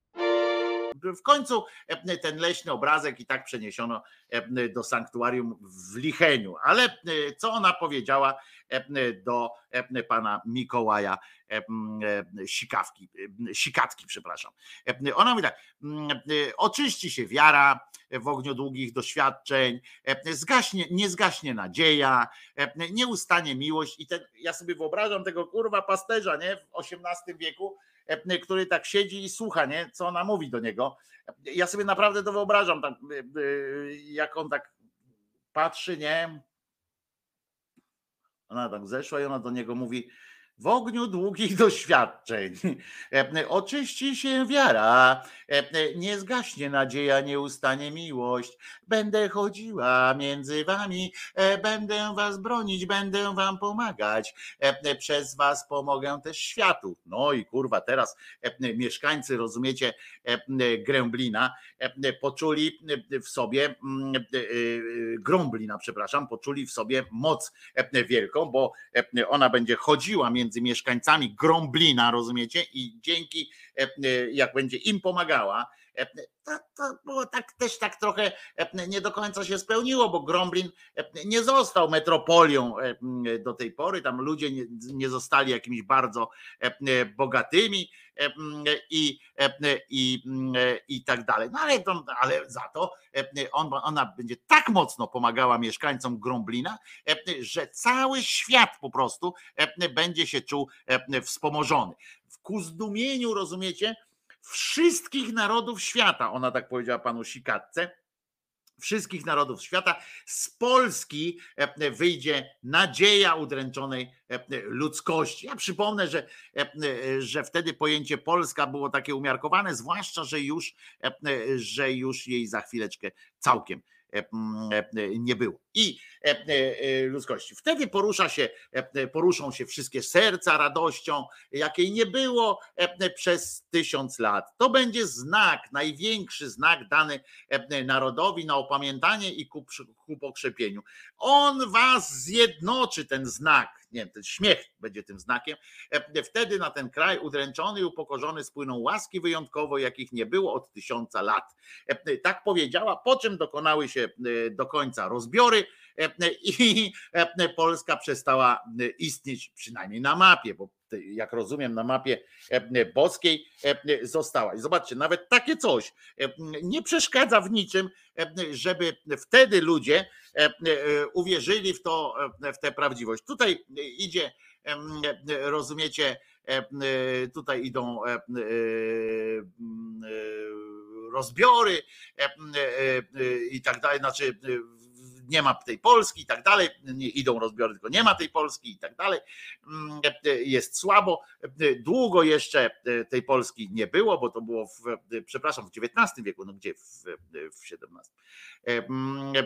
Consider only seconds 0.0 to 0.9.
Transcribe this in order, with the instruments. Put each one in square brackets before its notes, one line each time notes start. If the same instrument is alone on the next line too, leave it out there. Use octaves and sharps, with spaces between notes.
[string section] F4 A4 A#4 D5